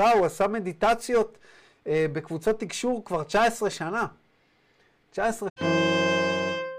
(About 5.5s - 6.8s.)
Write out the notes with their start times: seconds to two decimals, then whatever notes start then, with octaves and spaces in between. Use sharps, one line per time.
5.61 F#2 E3 C5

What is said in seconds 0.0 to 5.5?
רע, הוא עשה מדיטציות אה, בקבוצות תקשור כבר 19 שנה. 19